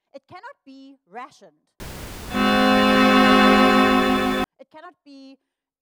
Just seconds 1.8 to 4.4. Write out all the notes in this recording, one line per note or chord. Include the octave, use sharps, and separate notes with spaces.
G#3 C4 F#4 A6